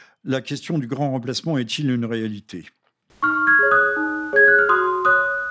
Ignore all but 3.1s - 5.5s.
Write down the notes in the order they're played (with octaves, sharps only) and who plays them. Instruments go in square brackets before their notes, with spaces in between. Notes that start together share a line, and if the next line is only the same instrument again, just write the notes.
[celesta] D#4 C#6 F6
F6 G#6
G#4 C#5
D#6 F#6
D#4
G#4 C#5 G#6
F#6
F6
F#4 C6 D#6
C#5 D#6 F#6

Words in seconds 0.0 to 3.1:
la question du grand remplacement est-il une réalité?